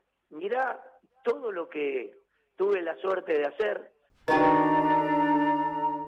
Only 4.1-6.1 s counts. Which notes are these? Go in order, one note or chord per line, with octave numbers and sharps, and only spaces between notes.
D#3 D4 F#4 A4 B4 D5 G5 A#5